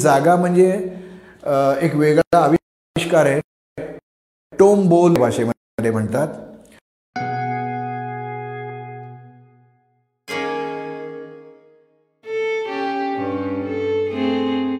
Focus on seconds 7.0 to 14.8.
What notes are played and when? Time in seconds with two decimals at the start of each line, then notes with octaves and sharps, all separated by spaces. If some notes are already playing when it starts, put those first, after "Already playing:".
7.16 B2 B3 G#4 F#5
10.28 D#3 A#3 C#4 G#4 G#5
12.25 A4
12.68 C#4 G4
13.15 G2 C#4
13.64 A4
14.10 A3 C4 G#4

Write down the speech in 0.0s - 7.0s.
जागा म्हणजे एक वेगळा आविष्कार आहे. टोमबोल भाषेमध्ये म्हणतात.